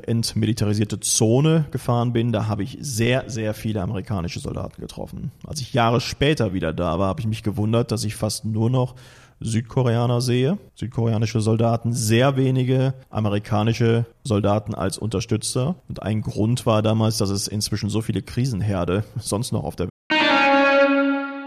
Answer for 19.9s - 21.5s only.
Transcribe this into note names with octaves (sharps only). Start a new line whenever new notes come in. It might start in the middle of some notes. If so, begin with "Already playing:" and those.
D#4
D4
C#4